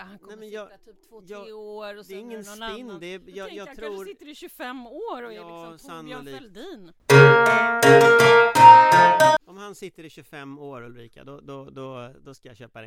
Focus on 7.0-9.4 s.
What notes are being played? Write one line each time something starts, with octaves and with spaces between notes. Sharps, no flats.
C#3 A#3
A3
C#3 A#3
A#3
A3 A#3
A#2 C4 D#4
F3 A3
D#4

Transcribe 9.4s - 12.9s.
om han sitter i 25 år Ulrika då, då, då, då ska jag köpa dig